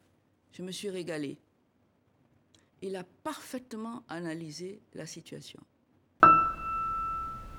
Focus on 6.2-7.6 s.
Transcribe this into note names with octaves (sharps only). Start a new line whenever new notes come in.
E6